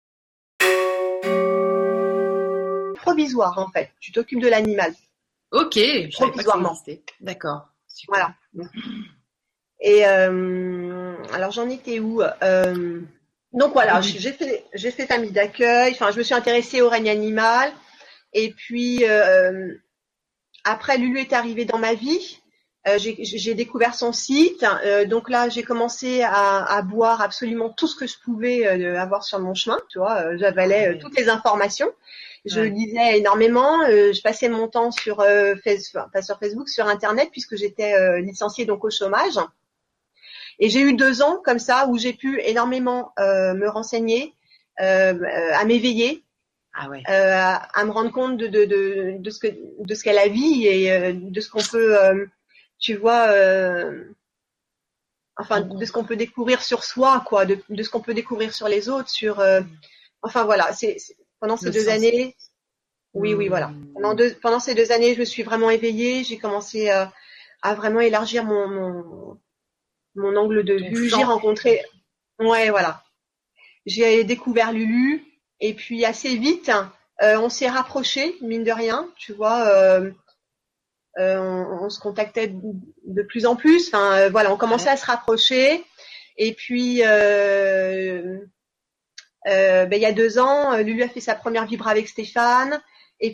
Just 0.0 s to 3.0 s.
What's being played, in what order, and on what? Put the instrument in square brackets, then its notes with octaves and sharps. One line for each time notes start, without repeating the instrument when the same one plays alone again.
[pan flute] F#4 [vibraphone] C#5 F#5 A#5
[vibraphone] F#3 C#5 C#6 [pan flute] A3 [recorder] G4